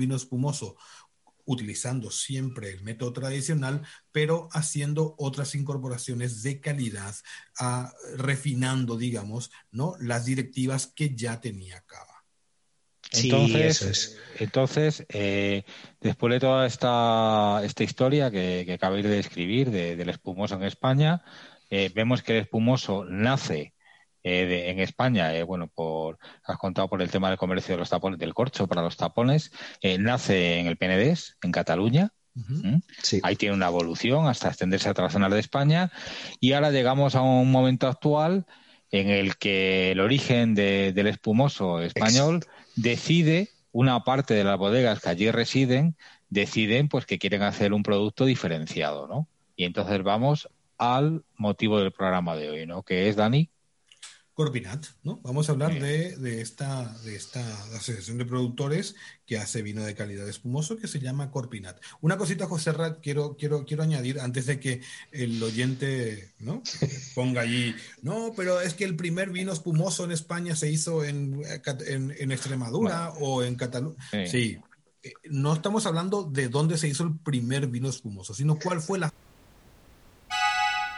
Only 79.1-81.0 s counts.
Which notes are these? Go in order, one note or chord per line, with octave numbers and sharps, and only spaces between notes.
F#5 G#5 D#6 F#6 B6 E7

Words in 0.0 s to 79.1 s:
vino espumoso utilizando siempre el método tradicional, pero haciendo otras incorporaciones de calidad, ah, refinando, digamos, ¿no? las directivas que ya tenía Cava. Entonces, entonces eh, después de toda esta, esta historia que, que acabáis de describir del espumoso en España, eh, vemos que el espumoso nace eh, en España, eh, bueno, por, has contado por el tema del comercio de los tapones, del corcho para los tapones, eh, nace en el PNDES, en Cataluña. ¿Mm? Ahí tiene una evolución hasta extenderse a otras zonas de España. Y ahora llegamos a un momento actual en el que el origen del espumoso español decide, una parte de las bodegas que allí residen, deciden pues que quieren hacer un producto diferenciado, ¿no? Y entonces vamos al motivo del programa de hoy, ¿no? Que es, Dani. Corpinat, ¿no? Vamos a hablar de, esta, de esta asociación de productores que hace vino de calidad espumoso que se llama Corpinat. Una cosita, José Rat, quiero, quiero, quiero añadir antes de que el oyente ¿no? ponga allí, no, pero es que el primer vino espumoso en España se hizo en, en, Extremadura o en Cataluña. sí, eh, no estamos hablando de dónde se hizo el primer vino espumoso, sino cuál fue la